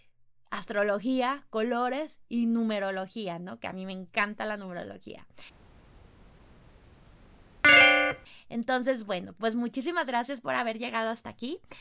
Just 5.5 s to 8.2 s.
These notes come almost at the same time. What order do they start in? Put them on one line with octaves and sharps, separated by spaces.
D4 C#5 F5 C5 G5